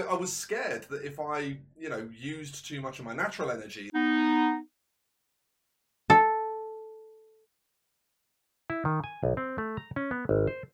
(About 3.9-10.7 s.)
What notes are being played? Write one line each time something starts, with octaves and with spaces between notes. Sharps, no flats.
B3 D#4
A4
E4
D#3
G#5
B1
C4
A3
A#5
C#4
B3
G#1
C5